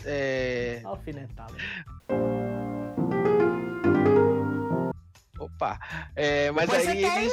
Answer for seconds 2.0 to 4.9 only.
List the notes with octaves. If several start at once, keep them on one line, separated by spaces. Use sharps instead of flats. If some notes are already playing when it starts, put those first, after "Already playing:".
A#1 A#2 G3 C5
C2 A#2 F3
G4
G#4
F4
G#1 G2 G3 F4
G4
G#4
A#4
C3 F3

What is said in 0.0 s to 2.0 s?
É... Alfinetada.